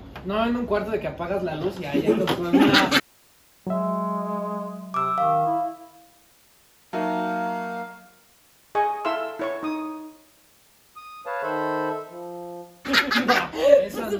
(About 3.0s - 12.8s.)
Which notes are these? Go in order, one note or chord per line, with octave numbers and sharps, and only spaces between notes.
F#3 G#3 E5
C3 D6 E6
D#3 F5
E4
F#3 A#3 D#4 F#4 A#4 E5 F5 A5
G#4 D#5 G#5 C#6
E4 A4 E5 F5 C6 E6
E4 C#5 C#6
D#4 D#6
D#6
B4 C#5 F5 A5
D#3 A4 C5 E5 B5
F3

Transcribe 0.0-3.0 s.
No en un cuarto de que apagas la luz y ahí andas con una.